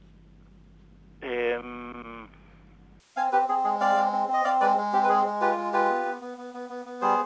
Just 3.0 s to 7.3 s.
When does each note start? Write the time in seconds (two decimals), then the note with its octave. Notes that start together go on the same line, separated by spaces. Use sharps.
3.16 C4 F5 G#5
3.32 C4 G4 B4
3.49 C4 G#4
3.64 G#3 G#4
3.80 C4 D5 F5
3.96 G#3
4.13 C4
4.28 C4
4.33 D#5
4.44 C4 D5 F5
4.61 G#3 B4 D5
4.77 G#3
4.93 C4 G4
5.04 B4
5.09 G#3 G#4
5.25 G#3
5.41 F4 G4 B4
5.57 G#3
5.73 F4 G4 B4
5.89 B3
6.05 B3
6.21 B3
6.38 B3
6.54 B3
6.70 B3
6.85 B3
7.01 G3 G#4 C5